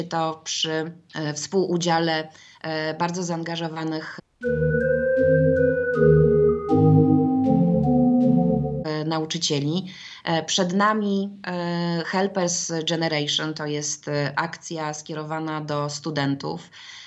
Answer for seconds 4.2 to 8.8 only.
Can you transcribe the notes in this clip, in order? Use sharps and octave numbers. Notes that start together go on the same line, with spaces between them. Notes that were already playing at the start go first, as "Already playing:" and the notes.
D#2 D#3 B4
C5
F2 D#3
B4
D#2 D#3 G#4
G#2 D#3 C4
D2 D3 F3
B3
D2 D3 F3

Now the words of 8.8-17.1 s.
e, nauczycieli. E, przed nami Helpers Generation to jest akcja skierowana do studentów.